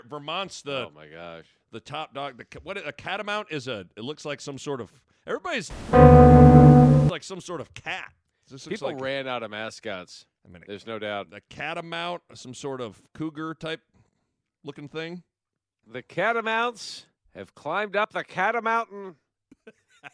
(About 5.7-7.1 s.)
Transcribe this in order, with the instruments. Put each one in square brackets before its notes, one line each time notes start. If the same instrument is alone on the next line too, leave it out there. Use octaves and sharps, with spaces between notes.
[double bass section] D#2 D3 D#3 [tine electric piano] B3 C5